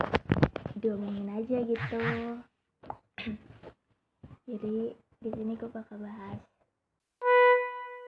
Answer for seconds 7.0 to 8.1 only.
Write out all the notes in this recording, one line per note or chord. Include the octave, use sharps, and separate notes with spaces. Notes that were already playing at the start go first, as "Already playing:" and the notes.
B4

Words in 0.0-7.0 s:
diomongin aja gitu. Jadi di sini gue bakal bahas